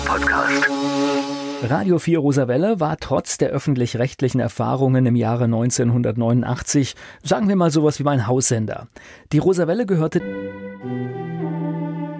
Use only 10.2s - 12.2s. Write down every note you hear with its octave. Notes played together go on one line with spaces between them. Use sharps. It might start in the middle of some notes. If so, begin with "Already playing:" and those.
Already playing: G2 B4
B2 G4
E3 G4
D4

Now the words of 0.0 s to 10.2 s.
Podcast. Radio 4 Rosawelle war trotz der öffentlich-rechtlichen Erfahrungen im Jahre 1989, sagen wir mal sowas wie mein Haussender. Die Rosawelle gehörte